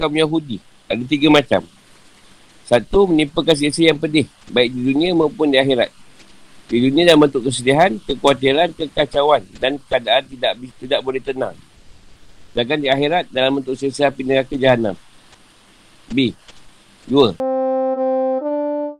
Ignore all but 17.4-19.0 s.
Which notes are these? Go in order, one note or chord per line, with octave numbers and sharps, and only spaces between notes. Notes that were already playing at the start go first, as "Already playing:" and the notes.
Already playing: C4
C4
D4